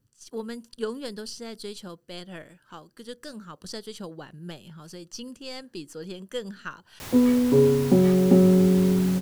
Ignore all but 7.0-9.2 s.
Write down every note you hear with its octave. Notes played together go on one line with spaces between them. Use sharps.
B3
C#3
F#3
F#3